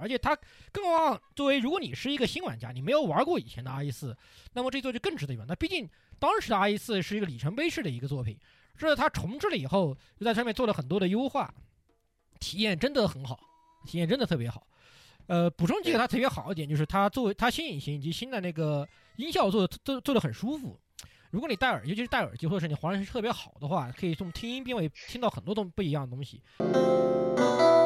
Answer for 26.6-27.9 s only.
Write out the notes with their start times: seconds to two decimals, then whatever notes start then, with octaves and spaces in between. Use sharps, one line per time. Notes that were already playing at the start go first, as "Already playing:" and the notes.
Already playing: D2 C3 F3
26.74 C4
27.37 B2 B3 D4
27.59 E4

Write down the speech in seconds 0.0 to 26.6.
而且它 更何况作为如果你是一个新玩家，你没有玩过以前的 R 一四，那么这座就更值得一玩。那毕竟 当时的 R 一四是一个里程碑式的一个作品，这它重置了以后，又在上面做了很多的优化，体验真的很好，体验真的特别好。呃，补充几个它特别好一点，就是它作为它新引擎以及新的那个音效做的做做的很舒服。如果你戴耳，尤其是戴耳机，或者是你环境特别好的话，可以从听音辨位听到很多东不一样的东西。